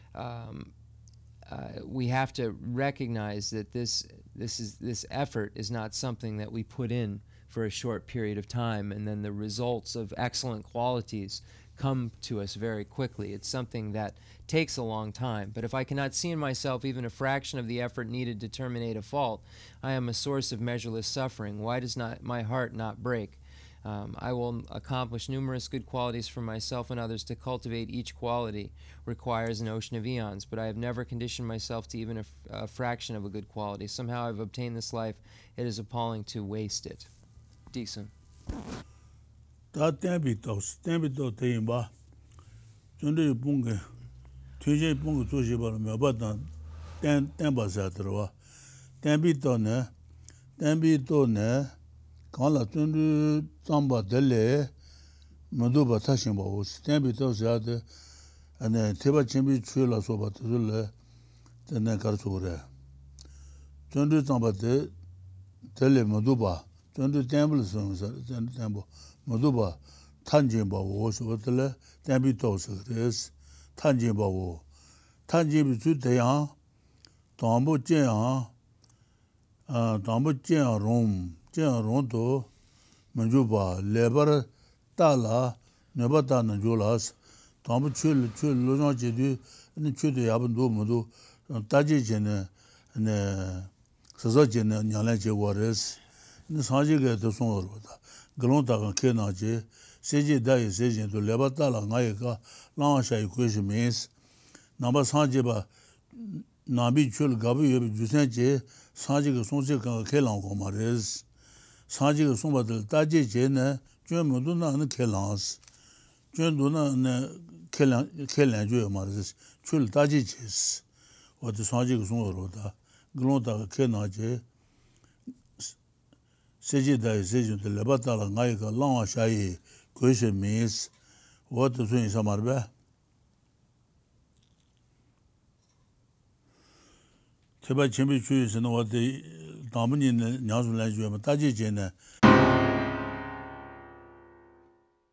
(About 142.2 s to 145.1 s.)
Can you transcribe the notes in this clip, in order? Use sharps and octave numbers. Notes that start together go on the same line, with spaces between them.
C#2 G#2 C3